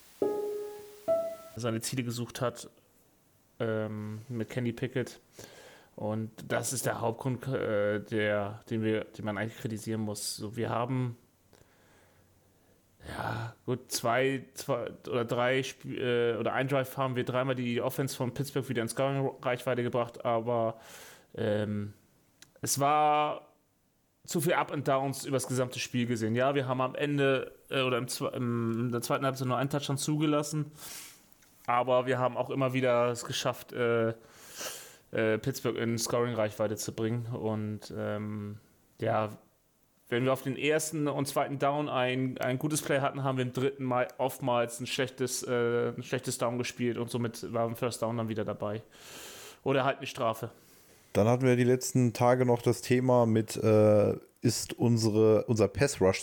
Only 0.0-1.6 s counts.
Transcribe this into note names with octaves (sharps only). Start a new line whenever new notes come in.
G#4
E5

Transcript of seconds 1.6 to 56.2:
seine Ziele gesucht hat ähm, mit Kenny Pickett. Und das ist der Hauptgrund, äh, der, den, wir, den man eigentlich kritisieren muss. So, wir haben ja, gut, zwei, zwei oder drei äh, oder ein Drive haben wir dreimal die Offense von Pittsburgh wieder ins Scoring-Reichweite gebracht, aber ähm, es war zu viel Up and Downs über das gesamte Spiel gesehen. Ja, wir haben am Ende äh, oder im, im, in der zweiten Halbzeit nur einen Touchdown zugelassen, aber wir haben auch immer wieder es geschafft, äh, äh, Pittsburgh in Scoring-Reichweite zu bringen. Und ähm, ja, wenn wir auf den ersten und zweiten Down ein, ein gutes Play hatten, haben wir im dritten Mal oftmals ein schlechtes, äh, ein schlechtes Down gespielt und somit war ein First Down dann wieder dabei. Oder halt eine Strafe. Dann hatten wir die letzten Tage noch das Thema mit, äh, ist unsere, unser Pass-Rush